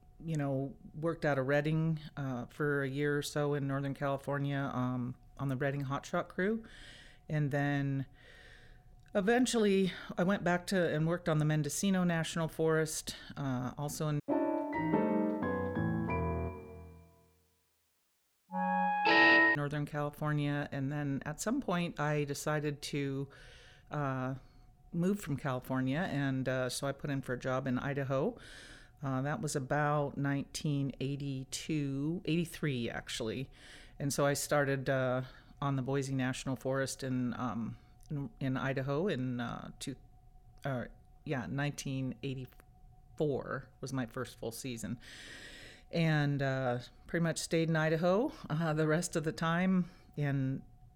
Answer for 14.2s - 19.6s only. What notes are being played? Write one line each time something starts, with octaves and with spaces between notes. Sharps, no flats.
C#4 D4 E4 F#4 D#5 A5
A1 D#4 A#5 B6
G3 A3 D#4 A4 C5 D#5
F#2 B3 C6 G#6
E2 A2 G#6
E1 B5 D7
F#3 G#5
E4 A4 B4 D5 A5 A#6